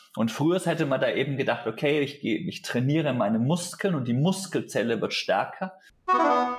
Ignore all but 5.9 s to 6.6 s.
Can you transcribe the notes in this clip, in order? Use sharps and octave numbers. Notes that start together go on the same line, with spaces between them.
F#4
B3
E4
D4
B3